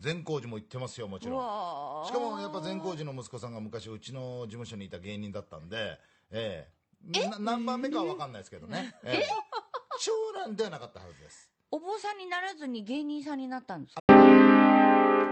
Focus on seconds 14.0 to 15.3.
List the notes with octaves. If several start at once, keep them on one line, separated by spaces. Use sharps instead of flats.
G#3 C4 D4 G4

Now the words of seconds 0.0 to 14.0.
善光寺も行ってますよもちろん。しかもやっぱ善光寺の息子さんが昔うちの事務所にいた芸人だったんでええ。な何番目かは分かんないですけどね。ええ。長男ではなかったはずですお坊さんにならずに芸人さんになったんですか？